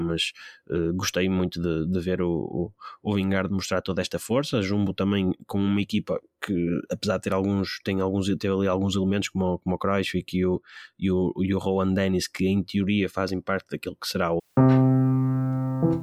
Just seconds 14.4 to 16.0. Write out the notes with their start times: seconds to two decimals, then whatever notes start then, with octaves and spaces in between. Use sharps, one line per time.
14.57 C3
15.82 E3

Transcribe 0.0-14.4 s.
mas uh, gostei muito de, de ver o, o, o Vingard mostrar toda esta força. Jumbo também com uma equipa que, apesar de ter alguns, tem alguns, ter ali alguns elementos como, como o Kreuzvik e o, e, o, e o Rowan Dennis, que em teoria fazem parte daquilo que será o